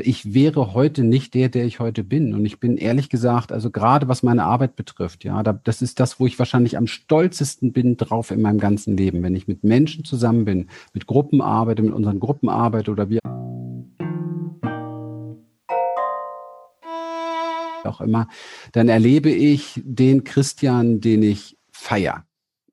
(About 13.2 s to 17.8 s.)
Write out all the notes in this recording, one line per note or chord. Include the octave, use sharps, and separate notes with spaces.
B1
D#3 F3
A#2 A#3 D#4 D5 G5
A#4 C5 F5 F#5 G#5 A#5
D5 E5 F#5 C6 D#6
E4